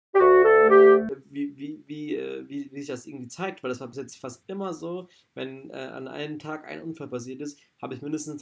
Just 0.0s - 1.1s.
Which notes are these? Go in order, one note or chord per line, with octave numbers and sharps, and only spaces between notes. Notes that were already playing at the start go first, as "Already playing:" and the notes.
G4
D2 F#4
A4
A3
G4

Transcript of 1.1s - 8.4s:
wie, wie, wie, äh, wie, wie sich das irgendwie zeigt, weil das war bis jetzt fast immer so, wenn äh, an einem Tag ein Unfall passiert ist, habe ich mindestens